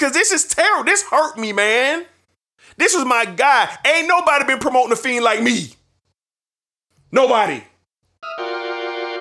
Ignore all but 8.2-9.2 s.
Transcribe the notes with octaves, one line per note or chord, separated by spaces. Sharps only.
E5 D#6 F6
F4 F#4 A#4 D5 G5 C6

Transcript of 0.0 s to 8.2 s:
because this is terrible. This hurt me, man. This was my guy. Ain't nobody been promoting a fiend like me. Nobody.